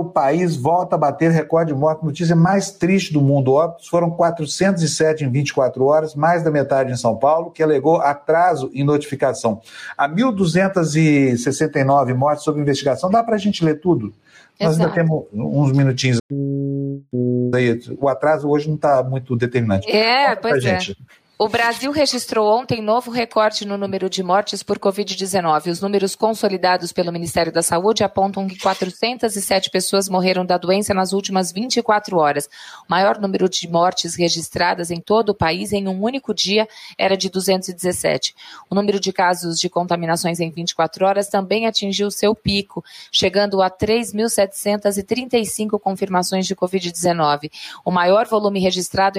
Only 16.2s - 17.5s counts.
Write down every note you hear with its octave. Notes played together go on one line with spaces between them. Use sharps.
C#3
B2